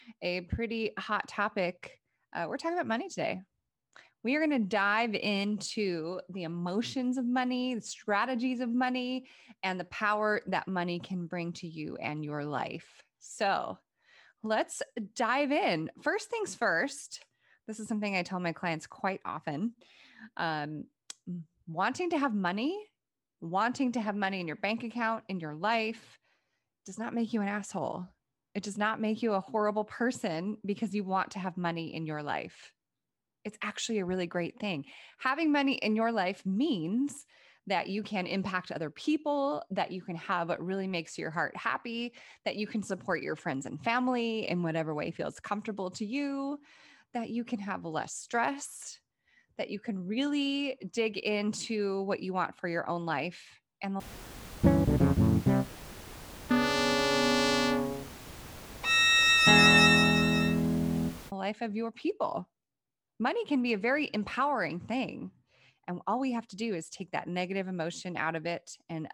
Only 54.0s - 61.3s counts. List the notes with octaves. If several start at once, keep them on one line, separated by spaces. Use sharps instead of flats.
D2 G2 E3 C#4
C2 B2 D3
E1 F2 C#3 F3
F2 A2 C#3
C3 G3
C#3 B3 D4
E6 A#6
E2 G#3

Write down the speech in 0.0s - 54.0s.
a pretty hot topic. Uh, we're talking about money today. We are going to dive into the emotions of money, the strategies of money, and the power that money can bring to you and your life. So let's dive in. First things first, this is something I tell my clients quite often. Um, wanting to have money wanting to have money in your bank account, in your life, does not make you an asshole. It does not make you a horrible person because you want to have money in your life. It's actually a really great thing. Having money in your life means that you can impact other people, that you can have what really makes your heart happy, that you can support your friends and family in whatever way feels comfortable to you, that you can have less stress, that you can really dig into what you want for your own life and the